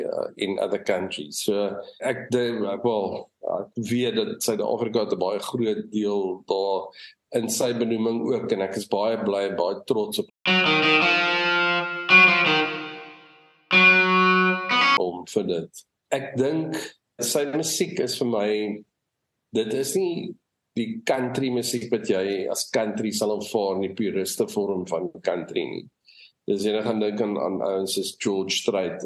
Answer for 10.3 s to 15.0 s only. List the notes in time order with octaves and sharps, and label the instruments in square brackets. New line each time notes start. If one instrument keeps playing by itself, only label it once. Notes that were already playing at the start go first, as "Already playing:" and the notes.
[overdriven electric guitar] F#3
D#3
D#3
F3
F#3
F3
D#3
F#3
B3
C#4